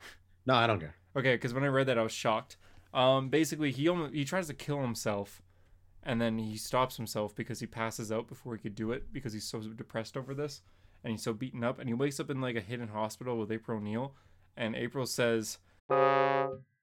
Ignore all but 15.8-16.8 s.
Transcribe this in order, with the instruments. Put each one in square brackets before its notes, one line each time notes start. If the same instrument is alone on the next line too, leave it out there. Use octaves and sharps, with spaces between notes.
[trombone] C#3 [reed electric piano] G4 C5 D#6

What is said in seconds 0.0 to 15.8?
No, I don't care. Okay, because when I read that, I was shocked. Um, basically, he almost, he tries to kill himself, and then he stops himself because he passes out before he could do it because he's so depressed over this, and he's so beaten up, and he wakes up in like a hidden hospital with April O'Neil, and April says,